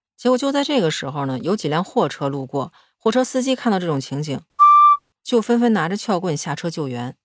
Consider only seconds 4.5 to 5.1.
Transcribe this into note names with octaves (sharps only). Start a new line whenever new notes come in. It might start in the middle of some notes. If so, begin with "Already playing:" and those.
D6